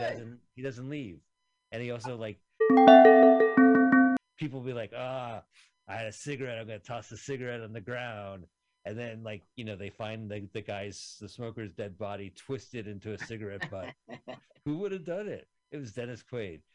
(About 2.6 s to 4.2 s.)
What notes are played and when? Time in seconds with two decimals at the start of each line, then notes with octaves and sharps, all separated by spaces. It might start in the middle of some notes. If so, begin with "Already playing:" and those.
Already playing: A4
2.70 C4
2.77 G5
2.87 C4 E5 F#5
3.05 A4
3.23 A4
3.40 A4
3.58 C4
3.75 C4
3.92 C4